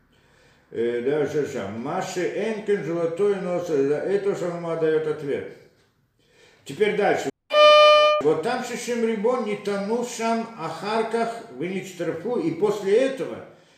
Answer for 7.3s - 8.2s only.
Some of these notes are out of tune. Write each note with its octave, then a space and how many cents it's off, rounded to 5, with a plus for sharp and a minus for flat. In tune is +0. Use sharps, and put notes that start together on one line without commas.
D5 +40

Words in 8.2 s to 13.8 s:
Вот там Шишим Рибон не танушам Ахарках Виничтарфу, и после этого–